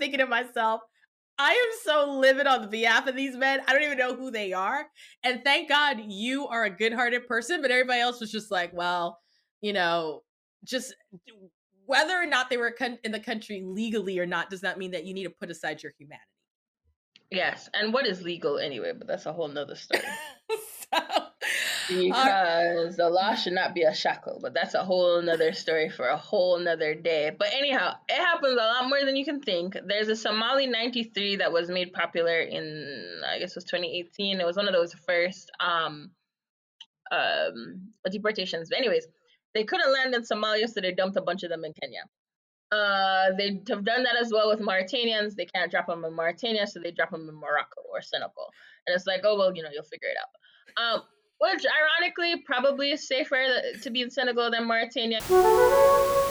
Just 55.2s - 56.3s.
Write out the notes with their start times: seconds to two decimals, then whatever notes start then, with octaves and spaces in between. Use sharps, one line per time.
55.29 F#4
55.43 A4
55.56 B4
55.70 C#5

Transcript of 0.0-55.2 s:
thinking to myself, I am so livid on the behalf of these men. I don't even know who they are. And thank God you are a good-hearted person, but everybody else was just like, well, you know, just whether or not they were in the country legally or not does not mean that you need to put aside your humanity. Yes, and what is legal anyway? But that's a whole nother story. so, because the law should not be a shackle, but that's a whole nother story for a whole nother day. But anyhow, it happens a lot more than you can think. There's a Somali 93 that was made popular in I guess it was 2018. It was one of those first um um deportations. But anyways, they couldn't land in Somalia, so they dumped a bunch of them in Kenya. Uh, they have done that as well with Mauritanians. They can't drop them in Mauritania, so they drop them in Morocco or Senegal. And it's like, oh well, you know, you'll figure it out. Um, which, ironically, probably is safer to be in Senegal than Mauritania